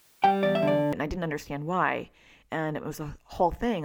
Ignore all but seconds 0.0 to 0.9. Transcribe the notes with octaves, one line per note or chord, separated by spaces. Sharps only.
G3 G5
E2 D5
E5
D3 D5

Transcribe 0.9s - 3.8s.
And I didn't understand why. And it was a whole thing.